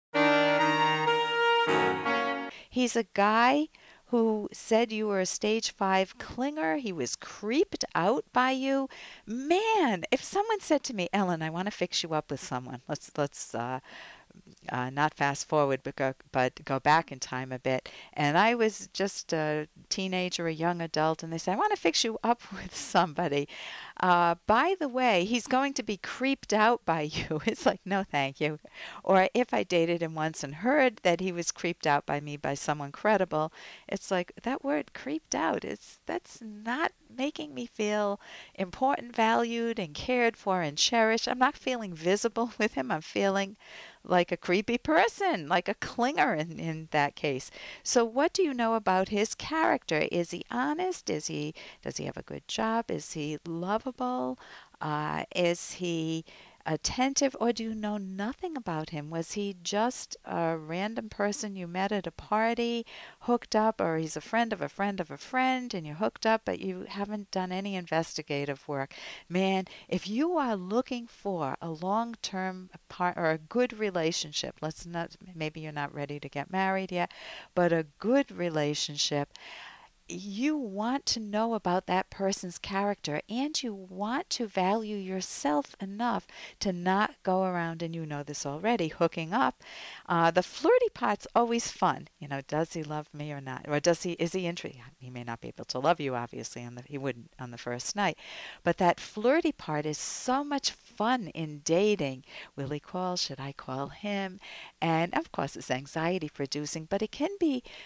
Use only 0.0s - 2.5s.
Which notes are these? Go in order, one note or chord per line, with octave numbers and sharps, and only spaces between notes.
D#3 D4 A#4
D#3 A#5
A#4
F#2 A2 D#3 F3 C#4 F#4
A#3 C#4